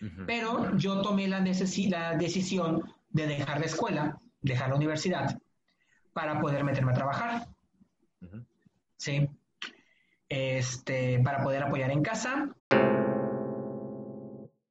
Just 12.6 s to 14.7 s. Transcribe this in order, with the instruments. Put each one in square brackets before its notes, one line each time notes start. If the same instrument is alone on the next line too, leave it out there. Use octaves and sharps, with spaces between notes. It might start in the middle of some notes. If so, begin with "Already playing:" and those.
[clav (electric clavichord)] C#2 A2 C3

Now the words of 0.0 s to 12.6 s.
pero yo tomé la, la decisión de dejar la escuela, dejar la universidad, para poder meterme a trabajar. Sí. Este, para poder apoyar en casa.